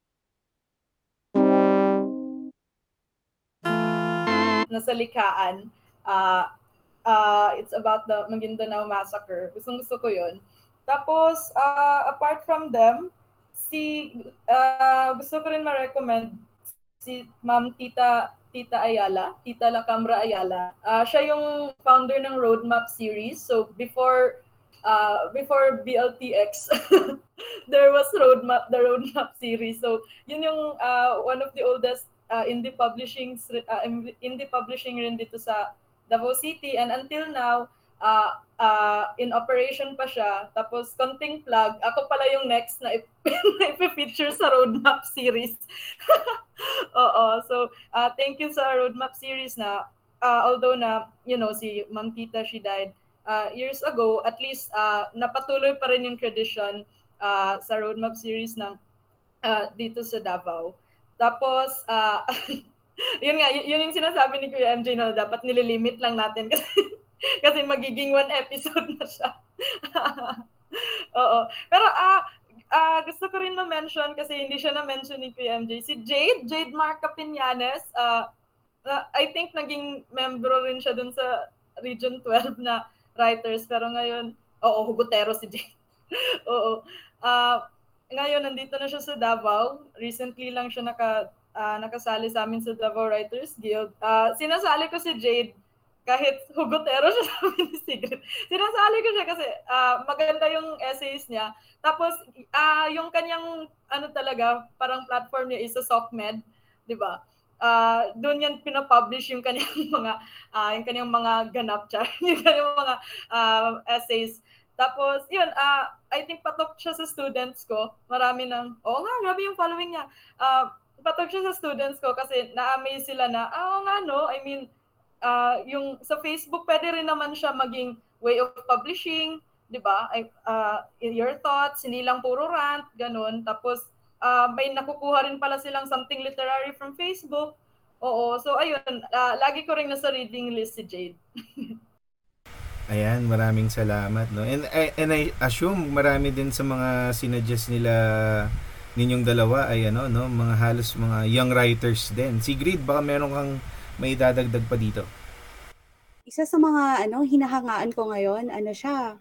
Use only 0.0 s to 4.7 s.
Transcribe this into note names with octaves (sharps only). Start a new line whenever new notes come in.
G3 C4 D#4
E3 A3 F4
G2 A3 C4 E4 C6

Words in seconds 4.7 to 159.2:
nasa likaan. Uh, uh, it's about the Maguindanao massacre. Gustong gusto ko 'yon. Tapos uh, apart from them, si uh, gusto ko rin ma-recommend si Ma'am Tita Tita Ayala, Tita La Camra Ayala. Uh, siya yung founder ng Roadmap series. So before uh, before BLTX, there was Roadmap, the Roadmap series. So, yun yung uh, one of the oldest uh, indie publishing uh, indie publishing rin dito sa Davao City and until now uh, uh, in operation pa siya. Tapos konting plug, ako pala yung next na ipi-feature sa Roadmap series. Oo, so uh, thank you sa Roadmap series na uh, although na you know si Ma'am Tita she died uh, years ago, at least uh, napatuloy pa rin yung tradition uh, sa roadmap series ng uh, dito sa Davao. Tapos, uh, yun nga, yun yung sinasabi ni Kuya MJ na dapat nililimit lang natin kasi, kasi magiging one episode na siya. Oo. Pero uh, ah gusto ko rin na-mention kasi hindi siya na-mention ni Kuya MJ. Si Jade, Jade Marca Piñanes, ah ah, I think naging member rin siya dun sa Region 12 na writers. Pero ngayon, oo, hugotero si Jade. oo. Ah, ngayon, nandito na siya sa Davao. Recently lang siya naka, ah, nakasali sa amin sa Davao Writers Guild. Ah, sinasali ko si Jade kahit hugotero siya sa amin ni Sigrid. Sinasali ko siya kasi ah, maganda yung essays niya. Tapos, ah yung kanyang, ano talaga, parang platform niya is sa SOCMED, di ba? Ah, doon yan pinapublish yung kanyang mga ah yung kanyang mga ganap char, yung kanyang mga ah, essays. Tapos, yun, ah I think patok siya sa students ko. Marami ng, oo nga, grabe yung following niya. Ah patok siya sa students ko kasi na-amaze sila na, ah, oo nga, no? I mean, ah yung sa Facebook, pwede rin naman siya maging way of publishing, di ba? Ah, your thoughts, hindi lang puro rant, ganun. Tapos, ah, may nakukuha rin pala silang something literary from Facebook. Oo, so ayun, ah, lagi ko rin nasa reading list si Jade. Ayan, maraming salamat, no? And, I- and I assume marami din sa mga sinuggest nila ninyong dalawa ay ano, no? Mga halos mga young writers din. Sigrid, baka meron kang may dadagdag pa dito. Isa sa mga ano hinahangaan ko ngayon, ano siya,